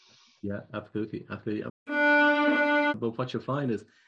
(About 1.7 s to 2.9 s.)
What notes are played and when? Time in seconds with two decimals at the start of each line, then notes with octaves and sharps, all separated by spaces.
1.89 D4
2.50 D4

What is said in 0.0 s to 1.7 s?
Yeah, absolutely, absolutely.